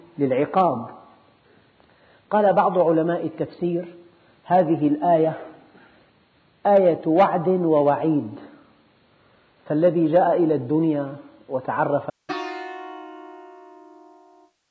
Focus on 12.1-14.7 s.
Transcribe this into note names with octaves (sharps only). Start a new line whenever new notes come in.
D#4 F4 F#4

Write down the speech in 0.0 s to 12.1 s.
للعقاب. قال بعض علماء التفسير هذه الآية آية وعد ووعيد. فالذي جاء إلى الدنيا وتعرف